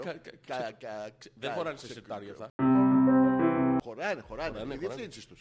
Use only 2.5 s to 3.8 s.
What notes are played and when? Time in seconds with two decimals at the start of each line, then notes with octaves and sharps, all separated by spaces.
2.59 C3
2.75 G3
2.92 C3
3.07 C4
3.24 C4
3.39 E3
3.56 C3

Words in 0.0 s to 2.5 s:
Κα- κα- Κα- κα- ξε- Δεν κα- χωράνε ξε- σε σιρτάρια αυτά.